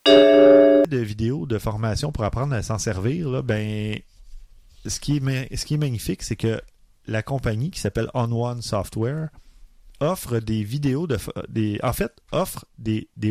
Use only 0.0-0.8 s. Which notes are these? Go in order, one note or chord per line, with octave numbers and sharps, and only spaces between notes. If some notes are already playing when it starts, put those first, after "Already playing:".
D4 G4 G#4 C#5 E5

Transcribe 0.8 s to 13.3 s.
de vidéos de formation pour apprendre à s'en servir. Là, ben, ce qui est, ma- ce qui est magnifique, c'est que la compagnie qui s'appelle On One Software offre des vidéos de des en fait offre des, des